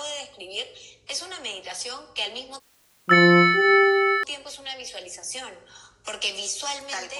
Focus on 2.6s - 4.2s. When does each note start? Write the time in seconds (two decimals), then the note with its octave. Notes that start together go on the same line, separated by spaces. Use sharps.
3.09 F3 E6 A6 C#7
3.55 G4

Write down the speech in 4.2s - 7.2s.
tiempo es una visualización, porque visualmente